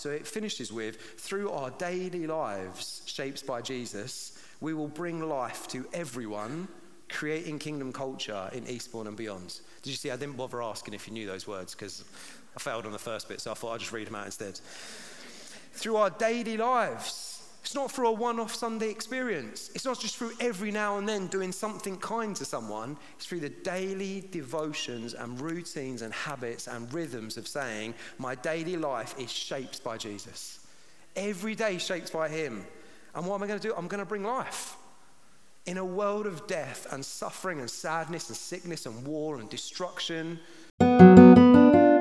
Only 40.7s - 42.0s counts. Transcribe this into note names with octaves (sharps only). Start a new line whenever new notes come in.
B3
F#3
B3
B3
D4
F4